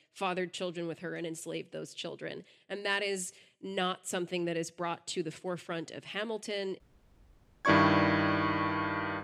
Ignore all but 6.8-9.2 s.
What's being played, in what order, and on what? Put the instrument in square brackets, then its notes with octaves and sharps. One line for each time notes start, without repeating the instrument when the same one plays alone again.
[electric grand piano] G2 D#3 E4 D5 C#6 G#6